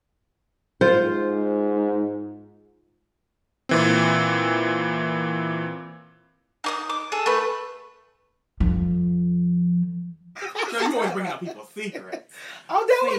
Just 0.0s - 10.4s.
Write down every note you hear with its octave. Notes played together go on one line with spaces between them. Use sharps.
G#2 F4 C5
A#2 E3 C4
D#4 D6 D#6
D6
G#4 A4
A3 B4
F2 F3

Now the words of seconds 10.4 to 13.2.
So you always bring out people's secrets. Oh, that was.